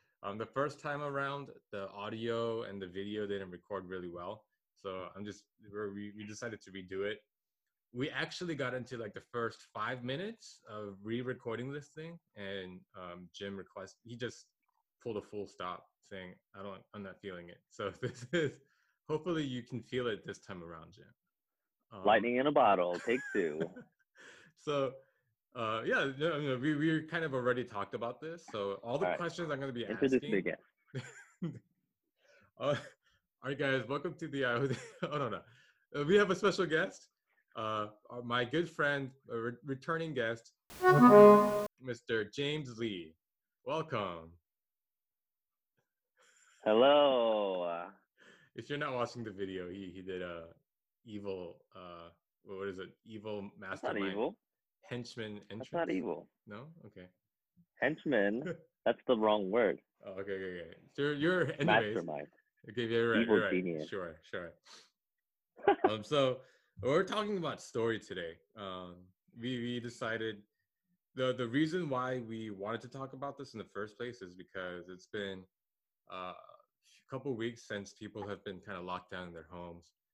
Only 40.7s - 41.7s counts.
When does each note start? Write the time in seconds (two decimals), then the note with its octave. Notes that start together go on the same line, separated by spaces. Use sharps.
40.82 F#4
40.91 D3
40.99 B3
41.08 G#3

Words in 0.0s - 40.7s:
um, the first time around, the audio and the video didn't record really well. So I'm just we we decided to redo it. We actually got into like the first five minutes of re-recording this thing, and um, Jim request he just pulled a full stop saying i don't i'm not feeling it so this is hopefully you can feel it this time around jim Um, Lightning in a bottle. Take two. so uh yeah no, no, we, we kind of already talked about this so all the All right. questions i'm going to be Introduce me asking again. uh, all right guys welcome to the uh, oh no no uh, we have a special guest uh uh, my good friend a re- returning guest